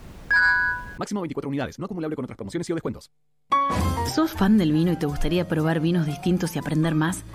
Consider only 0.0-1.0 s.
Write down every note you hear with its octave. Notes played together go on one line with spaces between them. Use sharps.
B5 F#6 G#6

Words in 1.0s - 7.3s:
Máximo 24 unidades. No acumulable con otras promociones y o descuentos. ¿Sos fan del vino y te gustaría probar vinos distintos y aprender más?